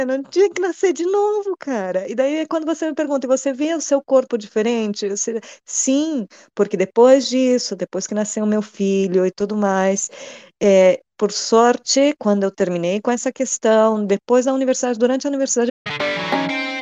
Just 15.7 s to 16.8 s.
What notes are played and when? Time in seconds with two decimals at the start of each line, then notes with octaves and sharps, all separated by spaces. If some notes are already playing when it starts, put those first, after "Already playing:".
15.87 D3 G#3
16.00 D3 G3 B3
16.16 E3 F#3
16.32 C#4 D#4
16.49 C5 G5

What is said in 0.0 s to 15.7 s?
Não tinha que nascer de novo, cara. E daí quando você me pergunta, e você vê o seu corpo diferente? Você, sim, porque depois disso, depois que nasceu o meu filho e tudo mais, é, por sorte, quando eu terminei com essa questão, depois da universidade, durante a universidade